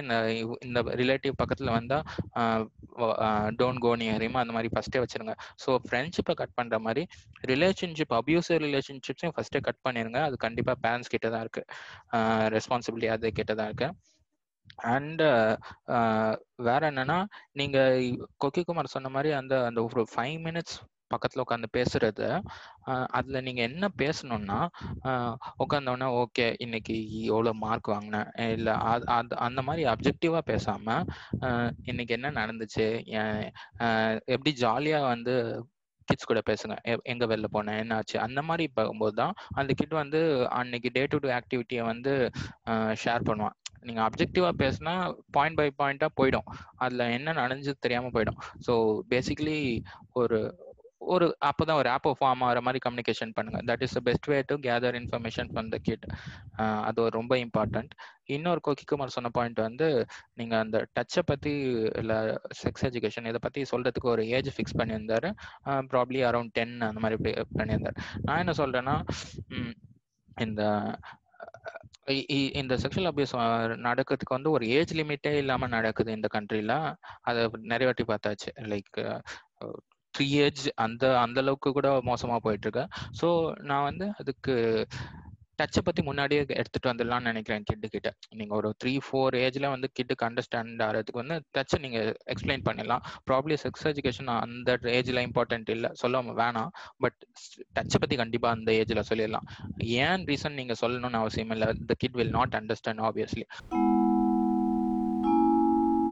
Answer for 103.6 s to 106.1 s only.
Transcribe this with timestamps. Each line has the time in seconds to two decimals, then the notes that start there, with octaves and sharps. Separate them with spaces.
103.71 G#3 B3 E4 F#5
105.23 A#3 C#4 E4 G#5